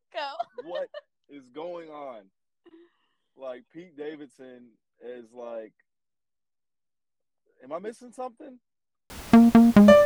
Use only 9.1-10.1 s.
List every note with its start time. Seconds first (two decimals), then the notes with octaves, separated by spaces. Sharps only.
9.33 A#3
9.55 A#3
9.76 G#3
9.88 D5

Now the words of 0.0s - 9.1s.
Go. What is going on? Like Pete Davidson is like. Am I missing something?